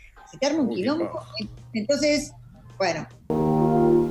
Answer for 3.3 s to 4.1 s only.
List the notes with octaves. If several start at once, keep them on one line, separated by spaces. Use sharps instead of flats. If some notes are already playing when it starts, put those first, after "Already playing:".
Already playing: D#2 D#3 A#3
F4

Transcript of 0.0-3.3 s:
se te arma un quilombo. Entonces, bueno,